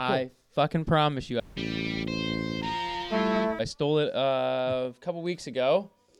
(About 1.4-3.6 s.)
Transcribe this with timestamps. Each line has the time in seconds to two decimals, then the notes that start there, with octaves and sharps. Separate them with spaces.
1.57 A1 G3
2.08 C5
2.63 F4 C5 A#5
3.11 G3 A3 E4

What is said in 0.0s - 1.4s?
I fucking promise you.